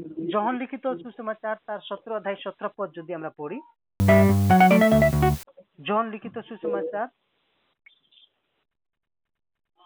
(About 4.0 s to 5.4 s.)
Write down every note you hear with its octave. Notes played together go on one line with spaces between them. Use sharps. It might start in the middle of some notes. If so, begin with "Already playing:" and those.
Already playing: G2
G3 E5
G2
F#3 F#5
F#5
A3 D5
E5
D2 E5
E5
D2
F#4